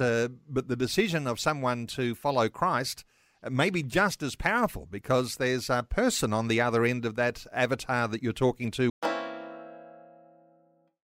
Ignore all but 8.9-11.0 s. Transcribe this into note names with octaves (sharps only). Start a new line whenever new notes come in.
E3 A#3 C4 C#4 E4